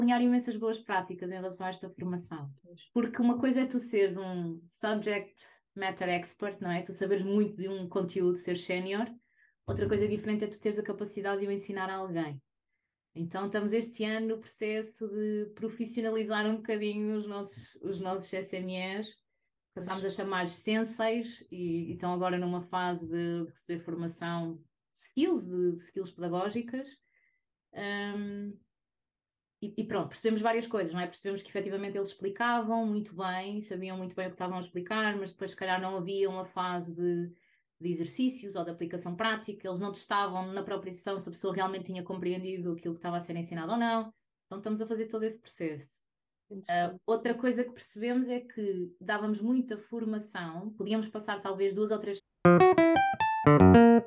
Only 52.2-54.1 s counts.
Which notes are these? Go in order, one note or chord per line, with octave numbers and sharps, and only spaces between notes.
F3
F#4
E4
G5
A5
D3
F#2
A#3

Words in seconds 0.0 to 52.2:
alinhar imensas boas práticas em relação a esta formação. Porque uma coisa é tu seres um subject matter expert, não é? Tu saberes muito de um conteúdo, ser sénior. Outra coisa diferente é tu teres a capacidade de o ensinar a alguém. Então estamos este ano no processo de profissionalizar um bocadinho os nossos, os nossos SMEs. Passámos a chamar senseis e, e estão agora numa fase de, receber formação skills, de, de skills pedagógicas. Um, e, e, pronto, percebemos várias coisas, não é? Percebemos que efetivamente eles explicavam muito bem, sabiam muito bem o que estavam a explicar, mas depois, se calhar, não havia uma fase de, de exercícios ou de aplicação prática, eles não testavam na própria sessão se a pessoa realmente tinha compreendido aquilo que estava a ser ensinado ou não. Então, estamos a fazer todo esse processo. Uh, outra coisa que percebemos é que dávamos muita formação, podíamos passar talvez duas ou três